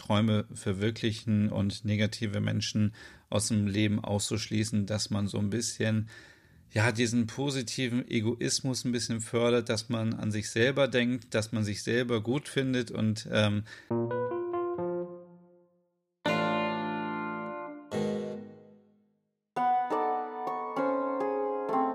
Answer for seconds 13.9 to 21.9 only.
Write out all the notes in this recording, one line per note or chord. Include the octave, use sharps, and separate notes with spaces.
A#2
B4
F4
F4
F3
A1 A2 D4 F4 F5
G#2 B2 D#3
B3 F#5
D#4 A4 D5
C#6
C#4 C5
G#4
A3 C4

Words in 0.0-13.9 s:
Träume verwirklichen und negative Menschen aus dem Leben auszuschließen, dass man so ein bisschen ja, diesen positiven Egoismus ein bisschen fördert, dass man an sich selber denkt, dass man sich selber gut findet und ähm,